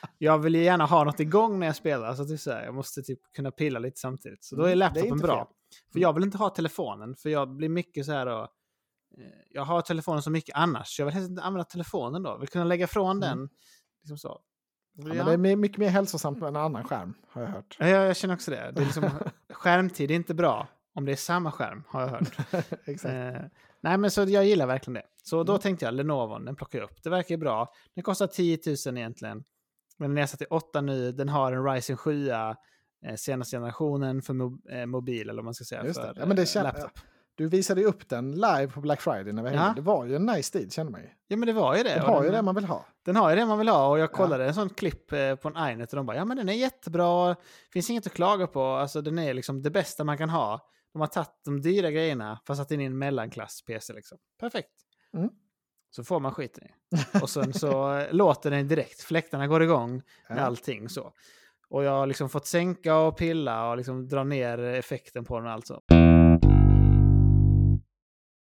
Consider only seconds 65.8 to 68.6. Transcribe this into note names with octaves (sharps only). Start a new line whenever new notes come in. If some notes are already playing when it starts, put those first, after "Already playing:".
E2
G1